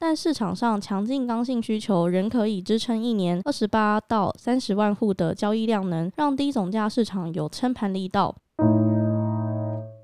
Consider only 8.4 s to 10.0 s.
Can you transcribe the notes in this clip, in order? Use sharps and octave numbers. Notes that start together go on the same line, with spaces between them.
A2 D#4